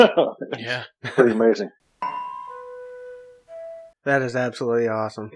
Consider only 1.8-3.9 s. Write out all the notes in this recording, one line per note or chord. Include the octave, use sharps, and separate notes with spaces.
B5 C6
B4
E5